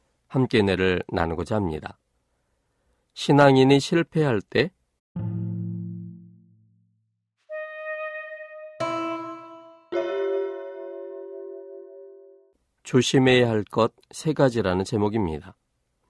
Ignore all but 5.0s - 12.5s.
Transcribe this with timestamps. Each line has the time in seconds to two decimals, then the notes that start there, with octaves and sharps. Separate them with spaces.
5.16 A2 F3
7.50 D#5
8.80 E4 C6
9.92 F4 G4 C#5 E5